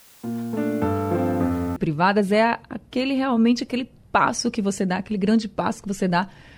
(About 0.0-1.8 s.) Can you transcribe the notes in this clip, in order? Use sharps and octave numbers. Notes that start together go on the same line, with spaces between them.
A#2
A3 D4
G2 A4
F3 C4
F2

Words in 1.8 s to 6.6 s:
privadas, é aquele realmente aquele passo que você dá, aquele grande passo que você dá